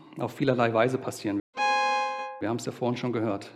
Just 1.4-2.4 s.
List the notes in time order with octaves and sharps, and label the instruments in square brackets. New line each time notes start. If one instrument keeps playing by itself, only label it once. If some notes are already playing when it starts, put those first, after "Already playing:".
[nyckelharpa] C5 G#5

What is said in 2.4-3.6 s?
Wir haben es ja vorhin schon gehört.